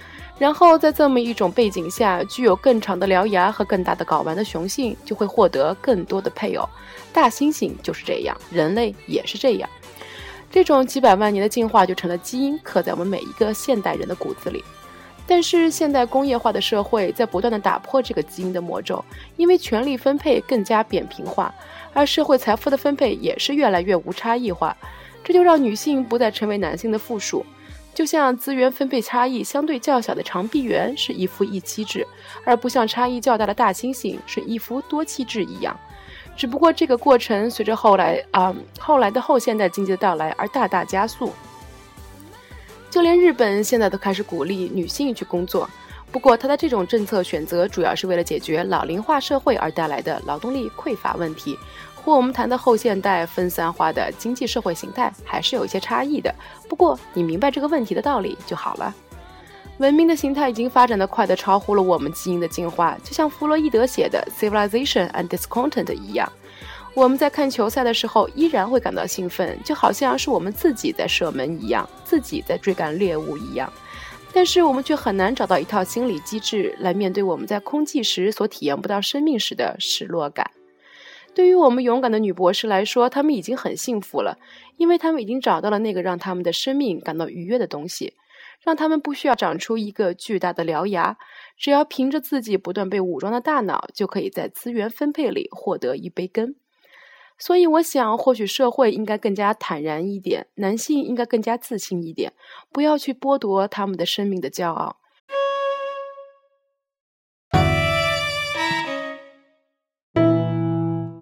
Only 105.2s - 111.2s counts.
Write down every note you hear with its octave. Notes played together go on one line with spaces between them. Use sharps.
C#5
G1 E2 F#4 D5 E5
E4 A#5
C#4 D#5
A#2 E3 E4